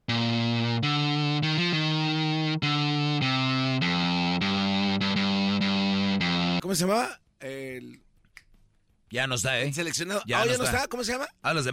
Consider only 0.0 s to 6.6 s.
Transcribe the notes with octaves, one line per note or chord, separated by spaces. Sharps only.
A#2
D3
D#3
F3
D#3
D3
C3
F2
G2
G2
G2
G2
F2